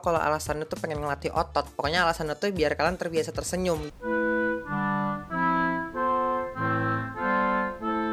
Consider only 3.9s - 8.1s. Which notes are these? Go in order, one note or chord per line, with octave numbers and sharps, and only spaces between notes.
A3 E4 B4
D3 G3 D4
F3 C4 E4
B3 F4 A4 C5
A2 E3 A3 C4
G3 B3 F4 A4 C5
A3 E4 A4 C5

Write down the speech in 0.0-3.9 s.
kalau alasannya tuh pengen ngelatih otot. Pokoknya alasannya tuh biar kalian terbiasa tersenyum